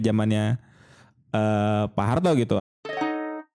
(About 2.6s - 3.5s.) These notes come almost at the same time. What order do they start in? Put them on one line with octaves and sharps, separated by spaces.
A4 D#5 C#5 F#5 D#4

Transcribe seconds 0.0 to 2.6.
zamannya eh, Pak Harto gitu.